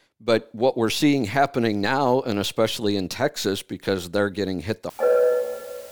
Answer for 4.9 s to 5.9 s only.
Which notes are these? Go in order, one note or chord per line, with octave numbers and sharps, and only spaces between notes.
B4 C#5 D#5 G#5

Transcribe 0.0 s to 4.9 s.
But what we're seeing happening now, and especially in Texas, because they're getting hit the